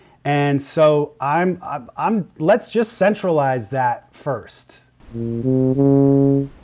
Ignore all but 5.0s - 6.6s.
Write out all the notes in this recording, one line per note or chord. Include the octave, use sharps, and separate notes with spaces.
A#2
C3
C#3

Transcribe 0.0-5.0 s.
And so I'm, I'm, I'm let's just centralize that first.